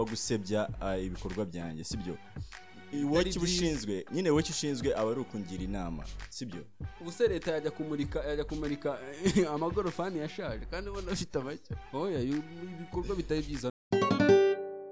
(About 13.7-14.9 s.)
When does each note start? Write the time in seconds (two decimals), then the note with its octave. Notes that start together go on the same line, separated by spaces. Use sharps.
13.92 G4
14.01 C#5
14.11 C#4
14.20 D4
14.29 G4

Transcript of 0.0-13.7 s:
gusebya ah, ibikorwa byanjye sibyo? Wowe icyo ushinzwe nyine wowe icyo ushinzwe aba ari ukungira inama sibyo? Ubuse leta yajya kumurika yajya kumurika amagorofani yashaje kandi ubona afite amashya. Oya ibikorwa bitari byiza